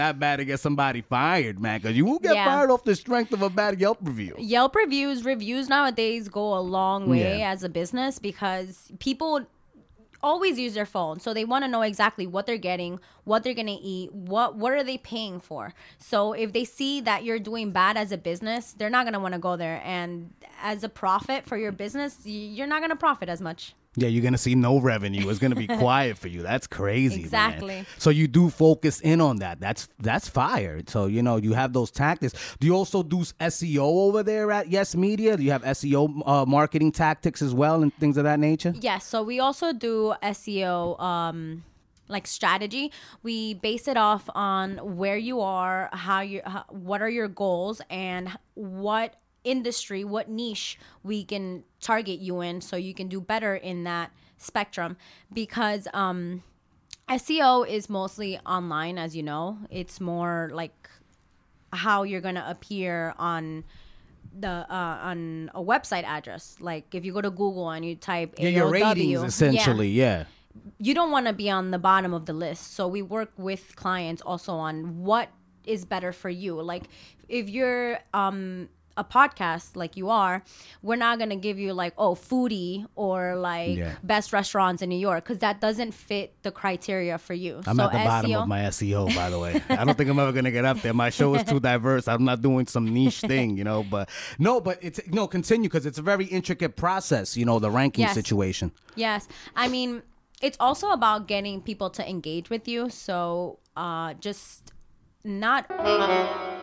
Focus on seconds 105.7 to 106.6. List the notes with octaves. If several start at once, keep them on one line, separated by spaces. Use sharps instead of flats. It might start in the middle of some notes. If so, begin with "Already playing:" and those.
Already playing: F#4 G4
E4
G#3 F4
G3
F#3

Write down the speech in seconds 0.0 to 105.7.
that bad to get somebody fired, man. Because you will get Yeah. fired off the strength of a bad Yelp review. Yelp reviews, reviews nowadays go a long way Yeah. as a business because people always use their phone so they want to know exactly what they're getting what they're going to eat what what are they paying for so if they see that you're doing bad as a business they're not going to want to go there and as a profit for your business you're not going to profit as much Yeah, you're gonna see no revenue. It's gonna be quiet for you. That's crazy. man. Exactly. So you do focus in on that. That's that's fire. So you know you have those tactics. Do you also do SEO over there at Yes Media? Do you have SEO uh, marketing tactics as well and things of that nature? Yes, so we also do SEO um like strategy. We base it off on where you are, how you how, what are your goals and what industry, what niche we can target you in so you can do better in that spectrum because um SEO is mostly online as you know. It's more like how you're going to appear on the uh, on a website address. Like if you go to Google and you type Yeah, your ratings yeah, essentially. Yeah. you don't want to be on the bottom of the list. So we work with clients also on what is better for you. Like if you're um a podcast like you are, we're not to give you like oh foodie or like Yeah. best restaurants in New York cuz that doesn't fit the criteria for you. I'm so at the bottom of my SEO, by the way. I don't think I'm ever gonna get up there. My show is too diverse. I'm not doing some niche thing, you know. But no, but it's no continue because it's a very intricate process. You know, the ranking Yes. situation. Yes. I mean, it's also about getting people to engage with you. So, uh, just not